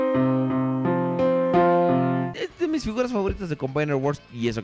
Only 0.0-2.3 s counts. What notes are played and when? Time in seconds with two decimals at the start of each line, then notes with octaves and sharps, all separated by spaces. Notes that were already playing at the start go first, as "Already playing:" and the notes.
Already playing: C4 D#4
0.14 C3
0.50 C3
0.85 F3
1.19 C4
1.54 F3 F4
1.89 C3